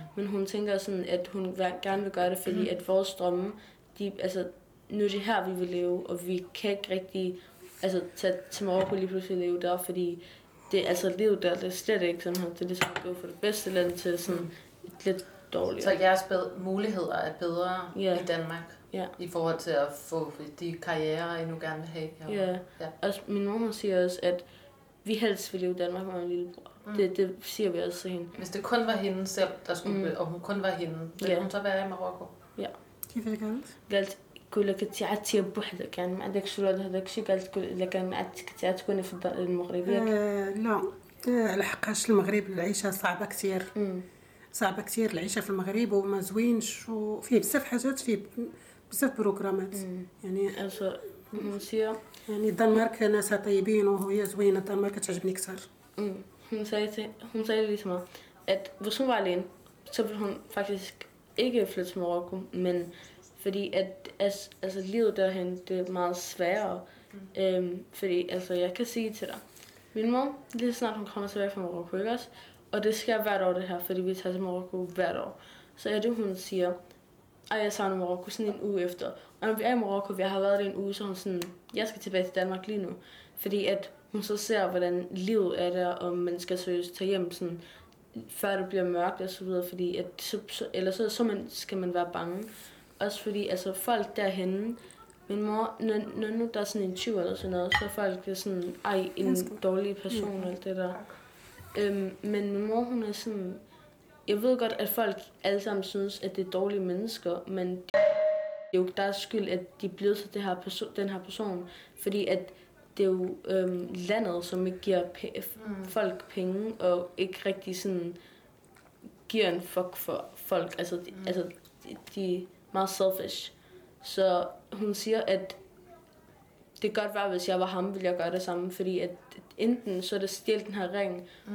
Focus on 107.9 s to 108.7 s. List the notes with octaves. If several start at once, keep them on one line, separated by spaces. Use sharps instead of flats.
D5 D#5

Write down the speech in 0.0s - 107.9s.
Men hun tænker sådan, at hun gerne vil gøre det, fordi at vores drømme, de, altså, nu er det her, vi vil leve, og vi kan ikke rigtig altså, tage til Marokko lige pludselig leve der, fordi det, altså, livet der det er slet ikke sådan her. Det er ligesom at gå fra det bedste land til sådan et lidt dårligere. Så jeres bed- muligheder er bedre Ja. i Danmark Ja. i forhold til at få de karrierer, I nu gerne vil have? herovre? Ja. ja. Og min mor hun siger også, at vi helst vil leve i Danmark med min lillebror. Mm. Det, det siger vi også til hende. Hvis det kun var hende selv, der skulle, Mm. mm. og hun kun var hende, ville Ja. hun så være i Marokko? كيف قالت قالت يقول لك انت عادتي بوحدك يعني ما عندكش ولاد هذاك الشيء قالت تقول الا كان عادتك كنت عاد تكوني في الدار المغرب ياك آه لا آه لحقاش المغرب العيشه صعبه كتير أمم. صعبه كتير العيشه في المغرب وما زوينش وفيه بزاف حاجات فيه بزاف بروغرامات يعني يعني الدنمارك ناسها طيبين وهي زوينه الدنمارك تعجبني كثر mm, hun var alene så ville hun faktisk ikke flytte til Marokko men fordi at altså, altså livet derhen det er meget sværere mm. øhm, fordi altså jeg kan sige til dig min mor lige så snart hun kommer tilbage fra Marokko ikke også og det sker hvert år det her fordi vi tager til Marokko hvert år så er det hun siger ej, jeg savner Marokko sådan en uge efter. Og når vi er i Marokko, vi har været der en uge, så hun sådan, jeg skal tilbage til Danmark lige nu. Fordi at hun så ser, hvordan livet er der, og man skal seriøst tage hjem sådan, før det bliver mørkt og så videre, fordi at, så, så, eller så, så man, skal man være bange. Også fordi, altså folk derhenne, min mor, når, når nu der er sådan en tyv eller sådan noget, så er folk det sådan, ej, en dårlig person og alt det der. Øhm, men min mor, hun er sådan, jeg ved godt, at folk alle sammen synes, at det er dårlige mennesker, men det